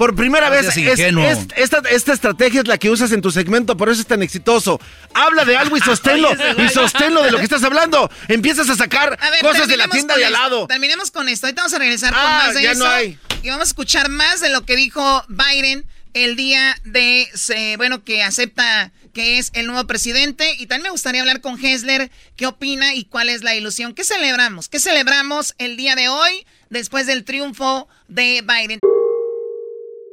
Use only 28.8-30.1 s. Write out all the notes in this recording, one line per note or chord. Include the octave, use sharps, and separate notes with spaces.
G4 G#4 A#4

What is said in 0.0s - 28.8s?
Por primera No vez, esta estrategia es la que usas en tu segmento, por eso es tan exitoso. Habla de algo y sosténlo, y sosténlo de lo que estás hablando. Empiezas a sacar A ver, cosas de la tienda con de al lado. Terminemos con esto. Ahorita vamos a regresar con Ah, más de ya eso. no hay. Y vamos a escuchar más de lo que dijo Biden el día de, bueno, que acepta que es el nuevo presidente. Y también me gustaría hablar con Hessler, qué opina y cuál es la ilusión. ¿Qué celebramos? ¿Qué celebramos el día de hoy después del triunfo de Biden?